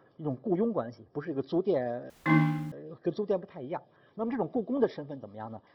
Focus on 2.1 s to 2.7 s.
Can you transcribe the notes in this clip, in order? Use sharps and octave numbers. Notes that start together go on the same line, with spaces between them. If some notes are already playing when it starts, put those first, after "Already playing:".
D#3 A#3 D4 D#4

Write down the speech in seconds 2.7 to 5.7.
跟租佃不太一样。那么这种雇工的身份怎么样呢？